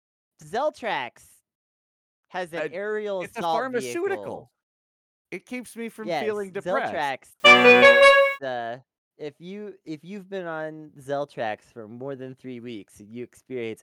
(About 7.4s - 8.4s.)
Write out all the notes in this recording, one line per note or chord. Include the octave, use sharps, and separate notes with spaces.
B2 F#3 D5
B4
C#5
C#5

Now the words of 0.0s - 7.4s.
Zeltrax has an Uh, aerial It's a assault pharmaceutical. vehicle. It keeps me from Yes, feeling depressed.